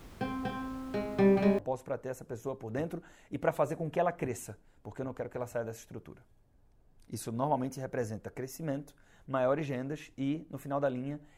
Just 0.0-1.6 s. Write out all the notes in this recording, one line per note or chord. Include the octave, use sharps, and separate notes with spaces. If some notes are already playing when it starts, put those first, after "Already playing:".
C4
C4
G#3
G3
G3
G#3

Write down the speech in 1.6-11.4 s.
posso para ter essa pessoa por dentro e para fazer com que ela cresça, porque eu não quero que ela saia dessa estrutura. Isso normalmente representa crescimento, maiores rendas e, no final da linha,